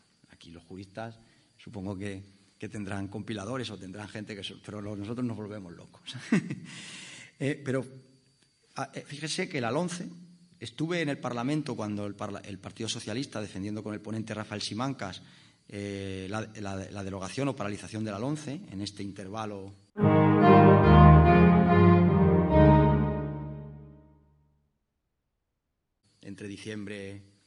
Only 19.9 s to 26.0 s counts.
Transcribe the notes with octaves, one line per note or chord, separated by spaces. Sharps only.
G#2 D#3 G#3
G#2 D#3 G3 F4
D#2 D#3 G#3 F4
F2 C3 F3 G#3 F4
G2 F3 G#3 F4
F2 D#3 G3
D2 D3 G#3 D#4